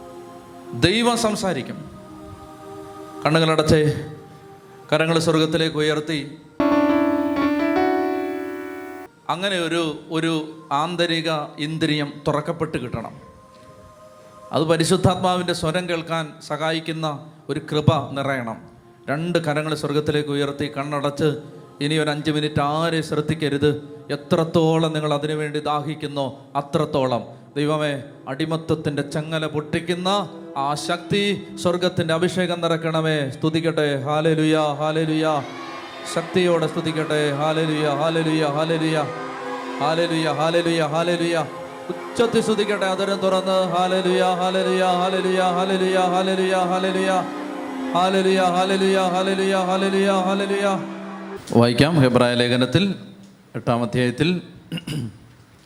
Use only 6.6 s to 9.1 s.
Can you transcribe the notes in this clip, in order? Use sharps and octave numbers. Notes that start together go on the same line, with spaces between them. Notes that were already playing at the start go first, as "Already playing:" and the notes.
Already playing: C#4 D4 E4
D4
E4
C#4
D4
E4
F#4